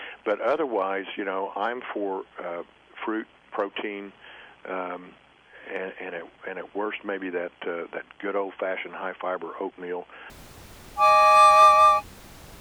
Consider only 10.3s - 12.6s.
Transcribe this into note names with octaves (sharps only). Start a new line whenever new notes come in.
D#5 G#5 D6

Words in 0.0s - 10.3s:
But otherwise, you know, I'm for uh, fruit, protein, um, and, and at and at worst maybe that uh, that good old fashioned high fiber oatmeal.